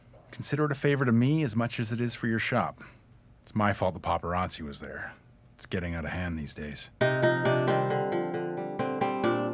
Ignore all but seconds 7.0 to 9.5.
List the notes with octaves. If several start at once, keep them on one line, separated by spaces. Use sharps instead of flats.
C3 D#4
F3 D#4
C3 D4
D#3 G3 C4
D3
F3
D3
G3
D3 C4
G3 C4
A#2 D4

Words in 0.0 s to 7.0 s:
Consider it a favor to me as much as it is for your shop. It's my fault the paparazzi was there. It's getting out of hand these days.